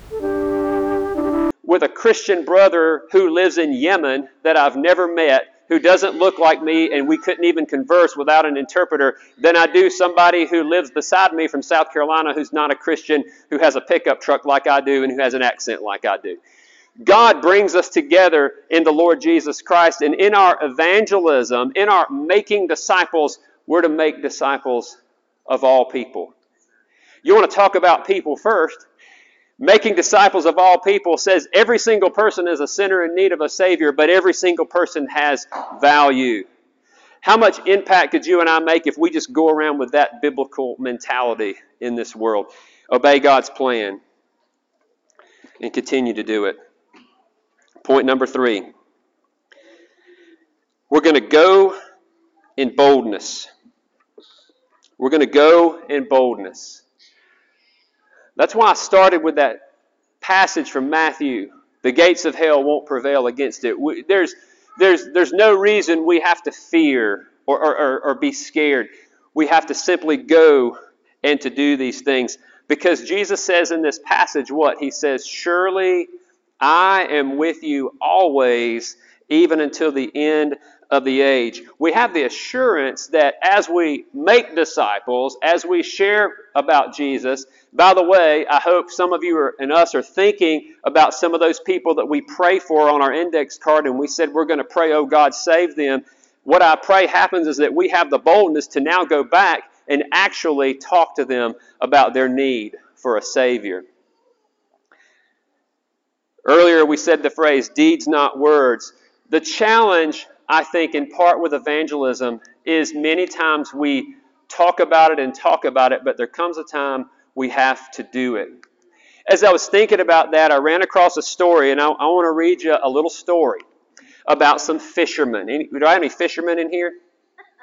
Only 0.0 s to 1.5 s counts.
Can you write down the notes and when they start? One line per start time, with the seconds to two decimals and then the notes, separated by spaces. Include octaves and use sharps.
0.11 A4
0.21 D4 G4
1.16 D4 E4
1.23 G4
1.31 E4